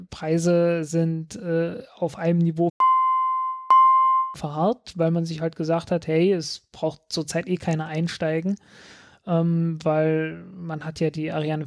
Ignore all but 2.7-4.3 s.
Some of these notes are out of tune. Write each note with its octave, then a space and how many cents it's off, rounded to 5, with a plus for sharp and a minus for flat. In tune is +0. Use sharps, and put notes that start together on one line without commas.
C6 -10
C6 +5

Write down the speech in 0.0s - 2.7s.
Preise sind äh, auf einem Niveau